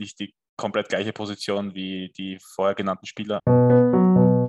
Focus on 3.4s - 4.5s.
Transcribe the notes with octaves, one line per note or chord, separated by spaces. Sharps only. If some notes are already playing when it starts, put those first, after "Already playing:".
B2
B3
F#3
B2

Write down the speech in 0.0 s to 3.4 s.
nicht die komplett gleiche Position wie die vorher genannten Spieler.